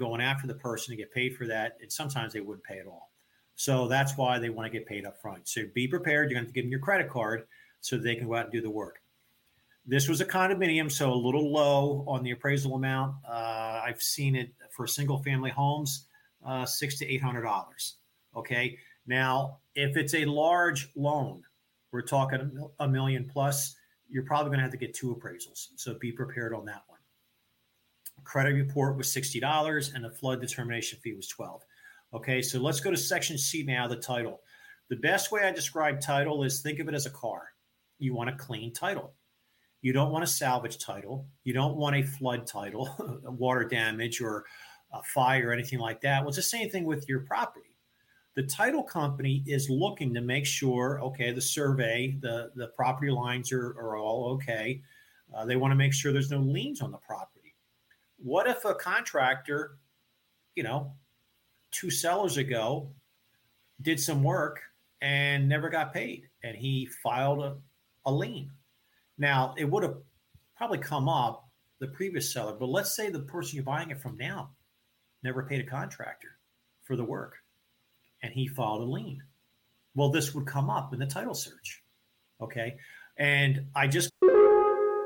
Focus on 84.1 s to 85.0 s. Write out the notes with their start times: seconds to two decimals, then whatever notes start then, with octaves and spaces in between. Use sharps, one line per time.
84.22 F#4
84.28 C5
84.34 G#4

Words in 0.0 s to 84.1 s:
going after the person to get paid for that. And sometimes they wouldn't pay at all. So that's why they want to get paid up front. So be prepared. You're going to, to give them your credit card so they can go out and do the work. This was a condominium, so a little low on the appraisal amount. Uh, I've seen it for single family homes, uh, six to eight hundred dollars. Okay. Now, if it's a large loan, we're talking a million plus. You're probably going to have to get two appraisals. So be prepared on that one. Credit report was $60 and the flood determination fee was 12. Okay, so let's go to section C now, the title. The best way I describe title is think of it as a car. You want a clean title. You don't want a salvage title. You don't want a flood title, water damage or a fire or anything like that. Well, it's the same thing with your property. The title company is looking to make sure, okay, the survey, the, the property lines are, are all okay. Uh, they want to make sure there's no liens on the property what if a contractor, you know, two sellers ago did some work and never got paid and he filed a, a lien? Now, it would have probably come up the previous seller, but let's say the person you're buying it from now never paid a contractor for the work and he filed a lien. Well, this would come up in the title search. Okay. And I just